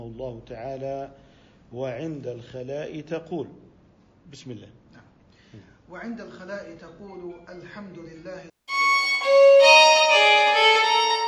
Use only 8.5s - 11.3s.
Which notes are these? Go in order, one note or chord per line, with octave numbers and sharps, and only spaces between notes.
C#6
C#5
D#5 A#5
G#4 D5
A4
A#5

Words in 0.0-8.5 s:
الله تعالى وعند الخلاء تقول. بسم الله. وعند الخلاء تقول الحمد لله